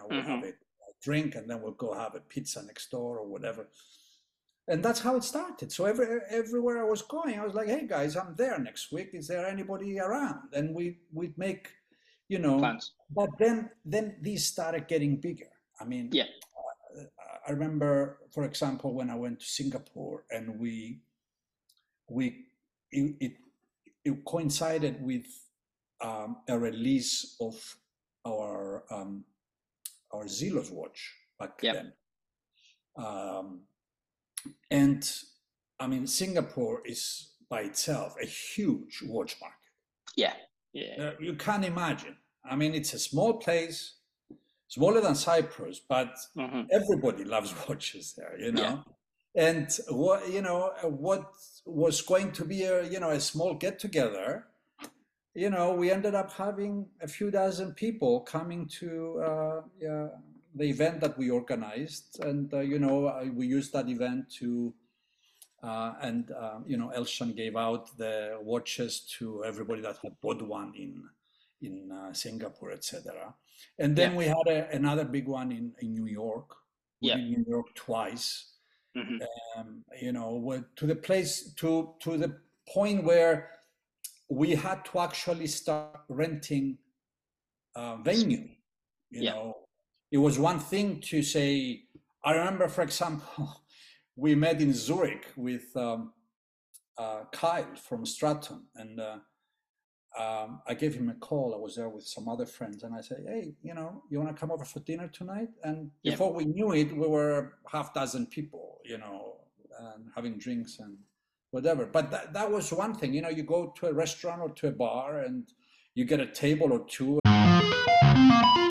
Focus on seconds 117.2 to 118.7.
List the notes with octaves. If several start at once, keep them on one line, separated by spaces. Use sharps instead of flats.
G#2
F3
G#4
B4
F5
C#2
C4
A#3
B5
F4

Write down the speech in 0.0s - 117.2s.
know, we'll mm-hmm. have a drink and then we'll go have a pizza next door or whatever and that's how it started. So every, everywhere I was going, I was like, "Hey guys, I'm there next week. Is there anybody around?" And we we'd make, you know. Plans. But then then these started getting bigger. I mean, yeah. Uh, I remember, for example, when I went to Singapore and we we it it, it coincided with um, a release of our um, our Zelos watch back yep. then. Um, and I mean, Singapore is by itself a huge watch market. Yeah, yeah. Uh, you can't imagine. I mean, it's a small place, smaller than Cyprus, but mm-hmm. everybody loves watches there. You know. Yeah. And what you know, what was going to be a you know a small get together, you know, we ended up having a few dozen people coming to uh, yeah, the event that we organized, and uh, you know we used that event to, uh, and um, you know Elshan gave out the watches to everybody that had bought one in in uh, Singapore, etc. And then yeah. we had a, another big one in in New York. Yeah, in New York twice. Mm-hmm. Um, you know, to the place to to the point where we had to actually start renting uh, venue. You yeah. know, it was one thing to say, I remember, for example, we met in Zurich with um, uh, Kyle from Straton, and uh, um, I gave him a call. I was there with some other friends, and I said, "Hey, you know, you want to come over for dinner tonight?" And yeah. before we knew it, we were half dozen people, you know, and having drinks and whatever. But that, that was one thing, you know, you go to a restaurant or to a bar, and you get a table or two,